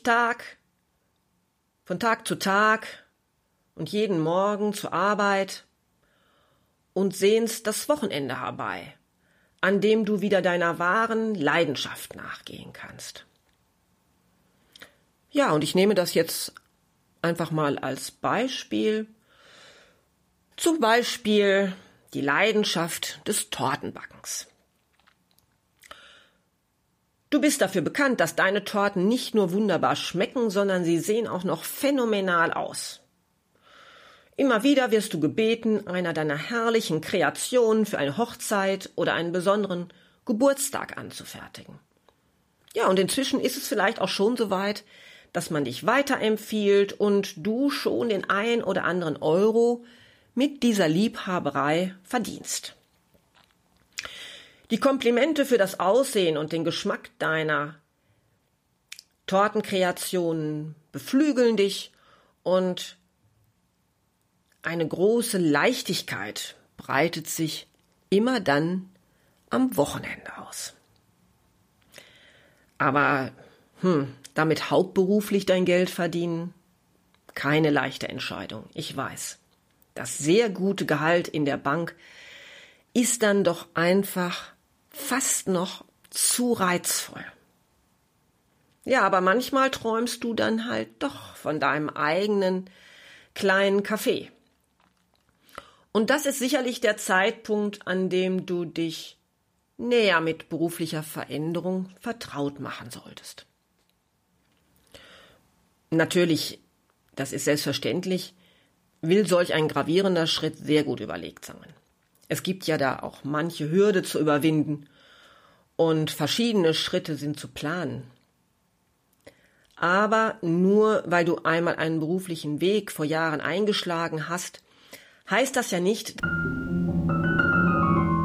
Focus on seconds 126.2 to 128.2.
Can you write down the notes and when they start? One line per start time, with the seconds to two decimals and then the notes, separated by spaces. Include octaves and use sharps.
126.23 E2 F6
126.44 C3
126.66 F3
126.88 E2
127.09 E2 E6
127.24 F#6
127.31 C3
127.39 F6
127.52 F3 E6
127.67 D#6
127.74 E2
127.82 C#6
127.96 E2 C6